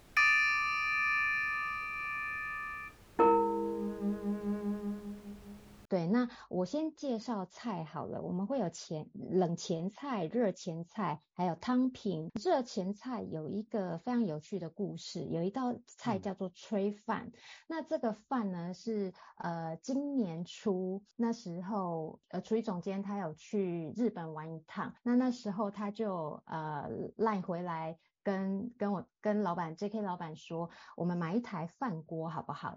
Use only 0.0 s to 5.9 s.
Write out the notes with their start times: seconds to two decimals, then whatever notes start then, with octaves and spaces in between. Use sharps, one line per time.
0.17 D6 D#6 A6 D7 D#7
3.19 G#3 E4 A#4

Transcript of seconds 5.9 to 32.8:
对，那我先介绍菜好了。我们会有前冷前菜、热前菜，还有汤品。热前菜有一个非常有趣的故事，有一道菜叫做炊饭。嗯、那这个饭呢是呃今年初那时候呃厨艺总监他有去日本玩。玩一趟，那那时候他就呃赖回来跟跟我跟老板 JK 老板说，我们买一台饭锅好不好？